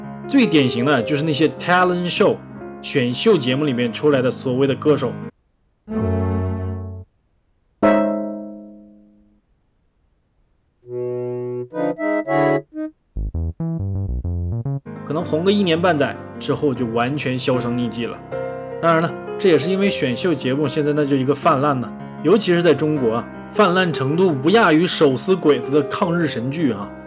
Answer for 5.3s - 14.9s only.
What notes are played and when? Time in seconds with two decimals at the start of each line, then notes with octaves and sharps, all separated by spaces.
5.90 F#2 A3
7.83 G#3 D#4 C5 C#5 E5 A#5
10.85 B2
11.73 D3 F3 D#4 B4
11.99 G#3 D#4 E5
12.27 D3 E4 F#4 G#4 C#5 E5
12.74 D#4
13.16 G#1
13.34 E2
13.60 E3
13.79 G2
13.95 G2
14.08 B1
14.24 F2
14.52 A#2
14.65 C#3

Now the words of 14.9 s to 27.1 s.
可能红个一年半载之后就完全销声匿迹了。当然了。这也是因为选秀节目现在那就一个泛滥呢，尤其是在中国啊，泛滥程度不亚于手撕鬼子的抗日神剧啊！